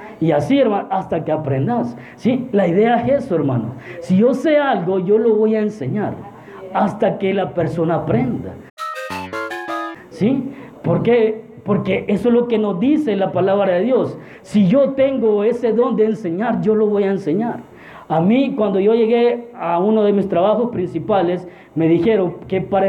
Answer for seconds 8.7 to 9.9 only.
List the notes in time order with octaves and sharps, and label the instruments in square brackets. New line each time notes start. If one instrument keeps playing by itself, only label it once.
[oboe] D#5 [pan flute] E6
[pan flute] C5
[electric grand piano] F#2 [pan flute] A5
[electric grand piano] E4 A4 C#5 [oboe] C6 [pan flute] F6
[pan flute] F4 [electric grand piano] F#5 A6 [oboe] G#5
[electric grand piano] E4 D5 F5 [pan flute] D#6